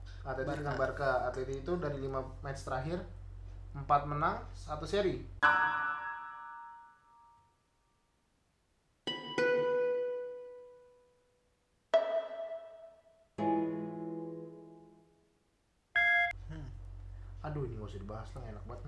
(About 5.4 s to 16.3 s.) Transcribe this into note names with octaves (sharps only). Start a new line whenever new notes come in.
A#5 D6 E6 F#6 G#6
B5
B4
E5
E3 G#3 F4 G#4 B4 C#5
F5 G#6